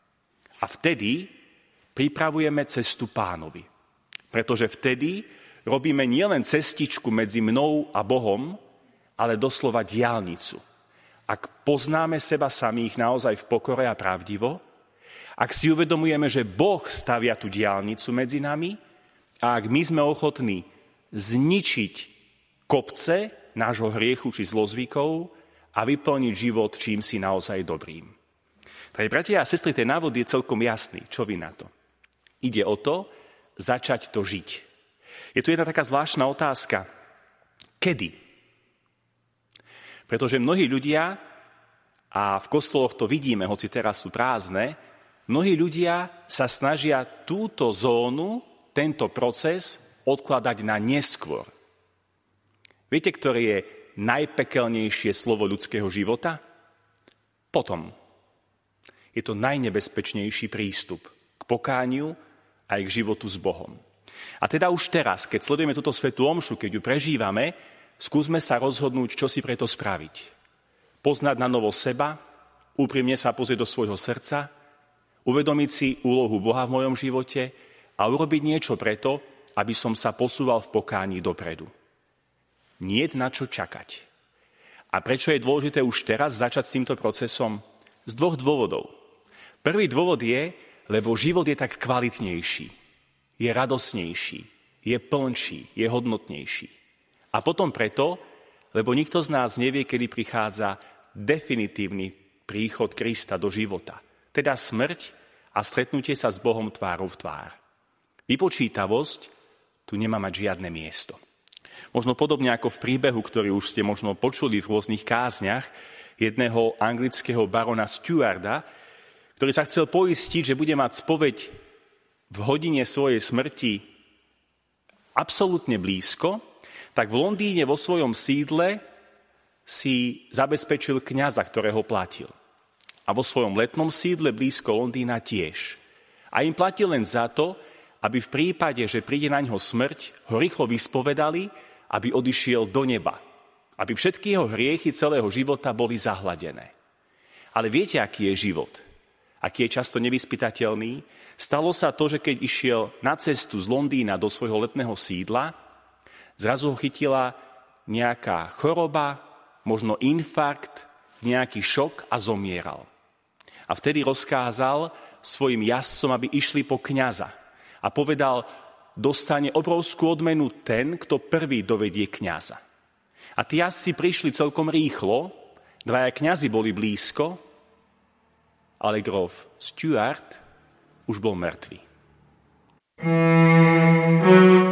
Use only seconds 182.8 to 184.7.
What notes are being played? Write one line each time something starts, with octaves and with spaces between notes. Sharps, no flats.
E3
F#3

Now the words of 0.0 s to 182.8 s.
A vtedy pripravujeme cestu pánovi. Pretože vtedy robíme nielen cestičku medzi mnou a Bohom, ale doslova diálnicu. Ak poznáme seba samých naozaj v pokore a pravdivo, ak si uvedomujeme, že Boh stavia tú diálnicu medzi nami a ak my sme ochotní zničiť kopce nášho hriechu či zlozvykov a vyplniť život čím si naozaj dobrým. Takže, bratia a sestry, ten návod je celkom jasný. Čo vy na to? Ide o to, začať to žiť. Je tu jedna taká zvláštna otázka. Kedy? Pretože mnohí ľudia, a v kostoloch to vidíme, hoci teraz sú prázdne, mnohí ľudia sa snažia túto zónu, tento proces odkladať na neskôr. Viete, ktoré je najpekelnejšie slovo ľudského života? Potom. Je to najnebezpečnejší prístup k pokániu aj k životu s Bohom. A teda už teraz, keď sledujeme túto svetú omšu, keď ju prežívame, skúsme sa rozhodnúť, čo si preto spraviť. Poznať na novo seba, úprimne sa pozrieť do svojho srdca, uvedomiť si úlohu Boha v mojom živote a urobiť niečo preto, aby som sa posúval v pokání dopredu. Nie na čo čakať. A prečo je dôležité už teraz začať s týmto procesom? Z dvoch dôvodov. Prvý dôvod je, lebo život je tak kvalitnejší je radosnejší, je plnší, je hodnotnejší. A potom preto, lebo nikto z nás nevie, kedy prichádza definitívny príchod Krista do života. Teda smrť a stretnutie sa s Bohom tvárou v tvár. Vypočítavosť tu nemá mať žiadne miesto. Možno podobne ako v príbehu, ktorý už ste možno počuli v rôznych kázniach, jedného anglického barona Stewarda, ktorý sa chcel poistiť, že bude mať spoveď v hodine svojej smrti absolútne blízko, tak v Londýne vo svojom sídle si zabezpečil kňaza, ktorého platil. A vo svojom letnom sídle blízko Londýna tiež. A im platil len za to, aby v prípade, že príde na ňo smrť, ho rýchlo vyspovedali, aby odišiel do neba. Aby všetky jeho hriechy celého života boli zahladené. Ale viete, aký je život? Aký je často nevyspytateľný? Stalo sa to, že keď išiel na cestu z Londýna do svojho letného sídla, zrazu ho chytila nejaká choroba, možno infarkt, nejaký šok a zomieral. A vtedy rozkázal svojim jazdcom, aby išli po kňaza. A povedal, dostane obrovskú odmenu ten, kto prvý dovedie kňaza. A tí jazdci prišli celkom rýchlo, dvaja kňazi boli blízko, ale grof Stuart už bol mŕtvý.